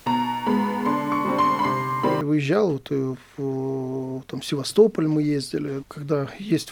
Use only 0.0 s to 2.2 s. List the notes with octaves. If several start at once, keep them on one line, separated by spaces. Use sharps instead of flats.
B2 A#5
G#3 B3 B5
D3 C6
C#6
G3 C4
C6
B5
C3 C6
D#3 G3 C4 B5